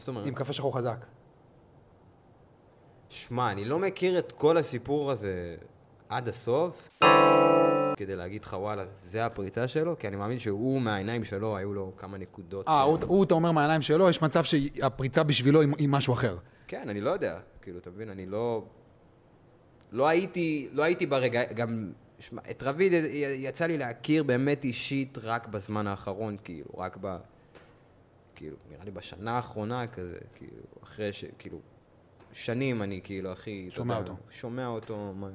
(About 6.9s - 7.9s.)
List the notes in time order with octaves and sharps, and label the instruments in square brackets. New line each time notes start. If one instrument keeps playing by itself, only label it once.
[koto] D3 G3 C#4 [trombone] E3 [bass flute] C5 [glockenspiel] E6 D#7 F7